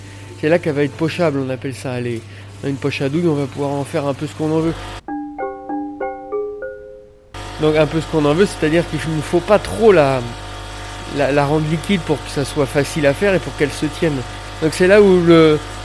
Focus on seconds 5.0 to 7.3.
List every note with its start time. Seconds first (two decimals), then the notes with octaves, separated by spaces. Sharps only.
5.08 D4
5.39 G4 C5 G5
5.69 D4
6.01 G4 C5 G5
6.32 G#4
6.62 C5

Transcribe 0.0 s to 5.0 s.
C'est là qu'elle va être pochable, on appelle ça. Elle une poche à douille, on va pouvoir en faire un peu ce qu'on en veut.